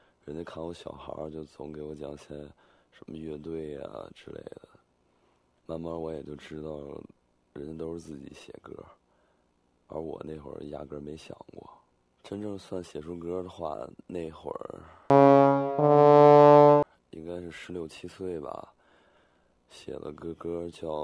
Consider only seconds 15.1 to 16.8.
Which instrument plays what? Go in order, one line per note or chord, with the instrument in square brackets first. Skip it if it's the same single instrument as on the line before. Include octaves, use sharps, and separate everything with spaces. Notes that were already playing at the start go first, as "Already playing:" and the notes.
Already playing: [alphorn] C#3
D3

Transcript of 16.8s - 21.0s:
应该是十六七岁吧，写了个歌叫